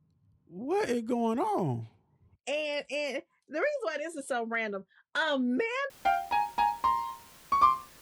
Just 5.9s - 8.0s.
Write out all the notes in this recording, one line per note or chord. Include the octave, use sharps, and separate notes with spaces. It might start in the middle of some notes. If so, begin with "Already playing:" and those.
F5 G5
G#5 A#5
G#5 A#5
A#5 C6
C#6
C6 D6